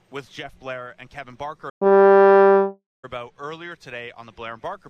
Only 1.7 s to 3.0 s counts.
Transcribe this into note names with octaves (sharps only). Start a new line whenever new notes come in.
G3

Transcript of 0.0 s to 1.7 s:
with Jeff Blair and Kevin Barker